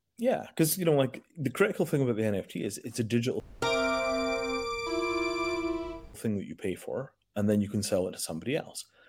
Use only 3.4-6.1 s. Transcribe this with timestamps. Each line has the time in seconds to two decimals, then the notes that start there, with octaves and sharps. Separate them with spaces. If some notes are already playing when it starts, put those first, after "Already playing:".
3.62 C4 A#4 E5 D6 D7
4.86 E4 F4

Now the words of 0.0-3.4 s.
Yeah, because you know, like the critical thing about the NFT is it's a digital